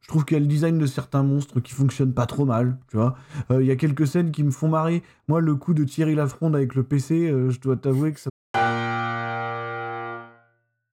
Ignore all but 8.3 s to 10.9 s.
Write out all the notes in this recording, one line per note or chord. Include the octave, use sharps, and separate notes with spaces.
A#2 G5 F#6